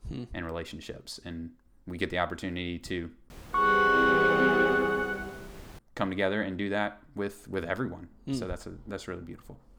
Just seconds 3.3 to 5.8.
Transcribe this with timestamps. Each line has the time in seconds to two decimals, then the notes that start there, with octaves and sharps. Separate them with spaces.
3.54 E3 G3 C4 G#4 F#5 C#6